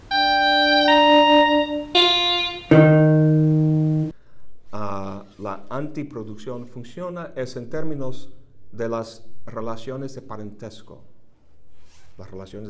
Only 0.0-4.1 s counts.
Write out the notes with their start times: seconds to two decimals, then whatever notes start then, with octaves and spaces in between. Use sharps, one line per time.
0.11 D4 G5
0.88 A#5
1.95 F4
2.71 D#3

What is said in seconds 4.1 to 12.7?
la antiproducción funciona es en términos de las relaciones de parentesco. Las relaciones